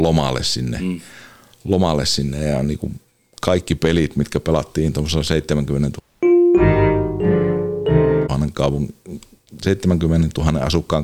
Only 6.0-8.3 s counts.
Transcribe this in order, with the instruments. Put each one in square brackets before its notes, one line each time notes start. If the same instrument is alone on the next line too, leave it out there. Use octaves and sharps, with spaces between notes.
[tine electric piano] F4
[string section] G#1 G2 D#3 G3 [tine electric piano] F#4
[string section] G2 D3 F3 [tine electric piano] G#4
[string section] C#2 C3 D#3 [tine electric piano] A4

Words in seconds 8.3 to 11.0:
000 kaupung, 70 000 asukkaan